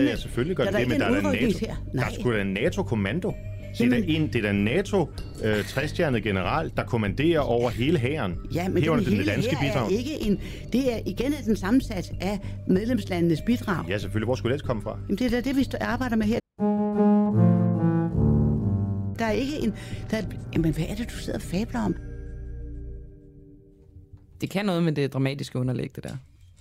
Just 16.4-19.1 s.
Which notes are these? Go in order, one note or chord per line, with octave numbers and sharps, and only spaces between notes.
G#3
G#3
A2 F3
E3
A1 D2
G2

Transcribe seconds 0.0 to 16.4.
ja, ja, selvfølgelig gør der det men der er en da NATO. her. Der er Nej. sgu da en NATO-kommando. Det er da, en, det er da NATO, øh, 60 general, der kommanderer over hele hæren. Ja, men den den hele danske bidrag. er ikke en... Det er igen den sammensat af medlemslandenes bidrag. Ja, selvfølgelig. Hvor skulle det ellers komme fra? Jamen, det er da det, vi står- arbejder med her.